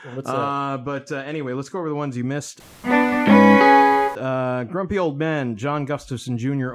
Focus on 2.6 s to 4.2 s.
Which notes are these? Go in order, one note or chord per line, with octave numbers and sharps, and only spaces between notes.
B3 D4
G#2 C#4 B4
G#4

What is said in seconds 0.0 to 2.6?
What's that? uh, but uh, anyway, let's go over the ones you missed.